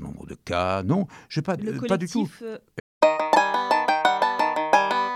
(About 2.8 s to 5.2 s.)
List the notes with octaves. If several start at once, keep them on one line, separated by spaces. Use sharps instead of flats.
D#3 D#5
D#3
A5
G3 G#5
B3
D#3 A5
D#3 G5
G3 F#5
B3 A5
D#3 A5
D#3
G3 G#5
B3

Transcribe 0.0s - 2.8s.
nombre de cas. Non, je pas, le pas du tout. Euh,